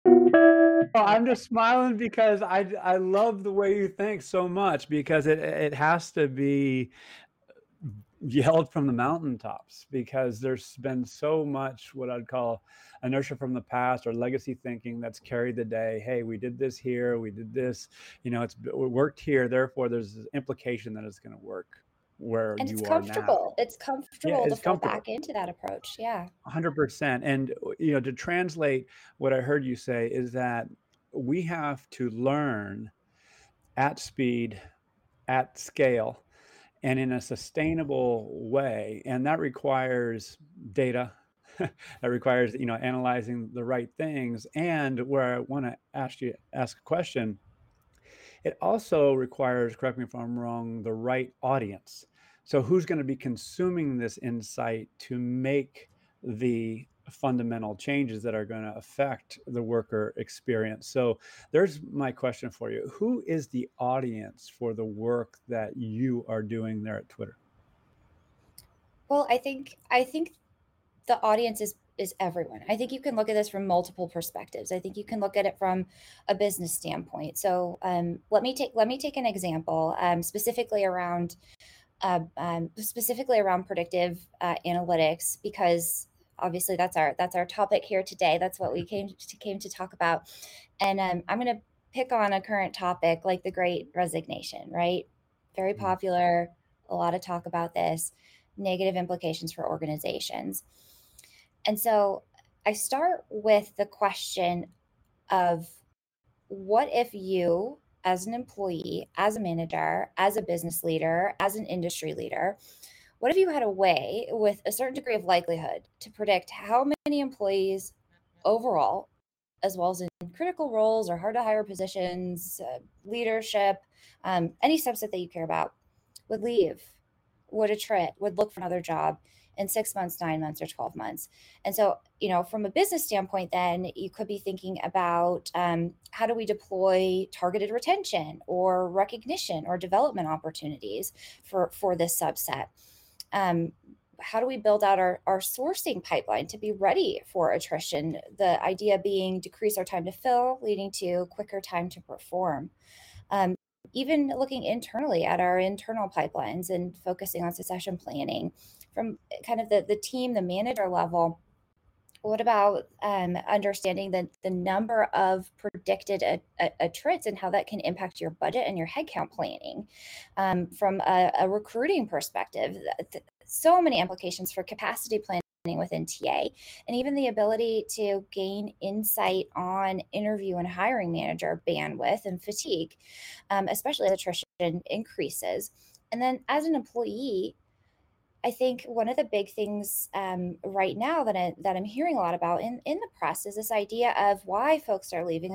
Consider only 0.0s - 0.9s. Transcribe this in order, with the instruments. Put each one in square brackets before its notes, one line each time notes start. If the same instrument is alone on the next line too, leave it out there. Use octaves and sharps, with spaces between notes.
[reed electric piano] B3 F4 F#4
E4 D5 E5 G#6